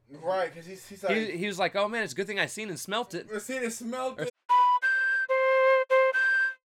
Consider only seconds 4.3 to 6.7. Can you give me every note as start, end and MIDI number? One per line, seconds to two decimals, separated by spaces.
4.49 4.76 83
4.82 5.24 91
5.29 5.82 72
5.90 6.10 72
6.13 6.45 91